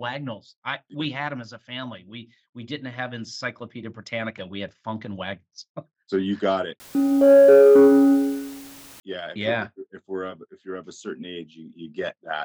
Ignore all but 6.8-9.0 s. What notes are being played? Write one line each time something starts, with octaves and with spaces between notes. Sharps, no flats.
C#4
C#5
G#4
C#4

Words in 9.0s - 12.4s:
Yeah. If, Yeah. we're, if we're of if you're of a certain age, you you get that.